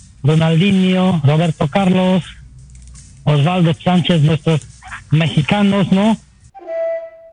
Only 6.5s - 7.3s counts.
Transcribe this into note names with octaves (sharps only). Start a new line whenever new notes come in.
G5
F4
E5